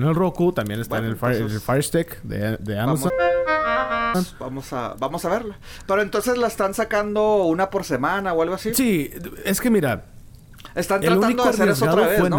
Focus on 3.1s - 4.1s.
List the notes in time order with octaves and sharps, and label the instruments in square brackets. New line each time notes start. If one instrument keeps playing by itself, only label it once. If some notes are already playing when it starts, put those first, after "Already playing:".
Already playing: [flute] C5
[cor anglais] F4
[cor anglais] D#4 [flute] D#5
[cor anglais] A#3
C4
A#3